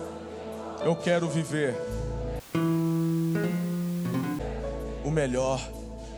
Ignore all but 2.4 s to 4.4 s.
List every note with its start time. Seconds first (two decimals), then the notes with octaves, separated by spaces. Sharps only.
2.55 E3
3.35 G#3
3.44 F3
4.05 B2
4.14 C3
4.23 D3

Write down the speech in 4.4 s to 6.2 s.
o melhor